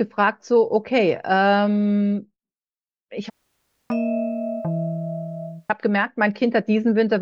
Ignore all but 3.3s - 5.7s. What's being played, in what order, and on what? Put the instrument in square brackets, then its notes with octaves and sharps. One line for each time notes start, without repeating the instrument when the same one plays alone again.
[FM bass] A#3 [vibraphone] D#5 E5
[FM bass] E3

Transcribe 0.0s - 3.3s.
gefragt, so, okay, ähm, ich